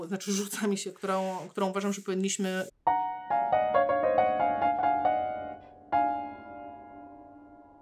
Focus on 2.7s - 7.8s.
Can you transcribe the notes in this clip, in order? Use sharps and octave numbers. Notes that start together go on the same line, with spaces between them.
F#5 A#5
F5 G#5
D#5 F#5
C#5 F5
C#5 F5
C5 D#5
D#5 F#5
F5 G#5
F5 G#5
F#5
F5 G#5
D#5 F#5
F5 G#5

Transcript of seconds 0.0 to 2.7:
znaczy rzuca mi się, którą, którą uważam, że powinniśmy